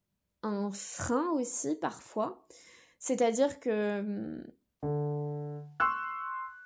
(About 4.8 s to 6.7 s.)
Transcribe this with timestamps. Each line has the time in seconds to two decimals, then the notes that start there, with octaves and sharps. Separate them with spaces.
4.83 D3
5.80 C6 C#6 E6 F#6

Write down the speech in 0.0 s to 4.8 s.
un frein aussi parfois. C'est-à-dire que